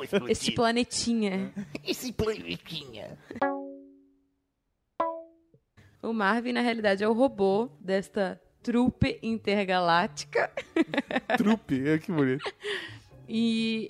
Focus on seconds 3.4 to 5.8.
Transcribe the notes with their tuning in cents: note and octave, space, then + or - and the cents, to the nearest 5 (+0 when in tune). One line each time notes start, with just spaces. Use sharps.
C#4 +0 F#4 +40
E4 +0 D5 -20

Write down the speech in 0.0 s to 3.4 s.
explodir Este planetinha. esse planetinha.